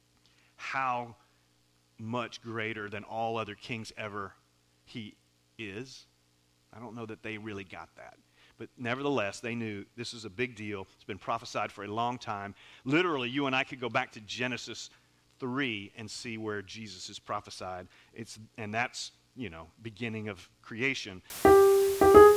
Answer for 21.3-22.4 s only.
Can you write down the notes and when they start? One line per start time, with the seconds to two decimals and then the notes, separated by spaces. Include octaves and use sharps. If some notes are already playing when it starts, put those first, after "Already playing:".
21.45 G4
22.01 G4
22.15 G#4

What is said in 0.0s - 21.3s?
how much greater than all other kings ever he is. I don't know that they really got that. But nevertheless, they knew this is a big deal. It's been prophesied for a long time. Literally, you and I could go back to Genesis 3 and see where Jesus is prophesied. It's, and that's, you know, beginning of creation.